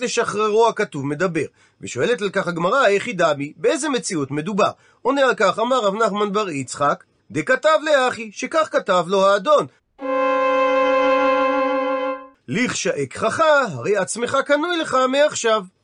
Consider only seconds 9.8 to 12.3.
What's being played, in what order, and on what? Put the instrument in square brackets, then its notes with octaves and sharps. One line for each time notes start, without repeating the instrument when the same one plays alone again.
[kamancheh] C#4 C5